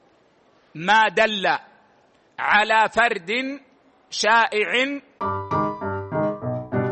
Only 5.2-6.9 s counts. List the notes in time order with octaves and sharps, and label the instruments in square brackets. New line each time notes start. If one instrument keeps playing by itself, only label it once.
[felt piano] G2 B5 D6
D#3 G#3 B5 D6
G2
D#3 G#3
B1
B2 G3 D4